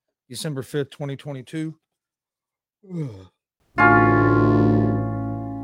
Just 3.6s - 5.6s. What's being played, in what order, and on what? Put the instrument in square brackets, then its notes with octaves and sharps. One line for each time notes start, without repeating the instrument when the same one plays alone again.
[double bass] A1 [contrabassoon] D2 [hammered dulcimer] C#4 F4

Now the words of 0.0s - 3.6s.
December 5th, 2022. Ugh.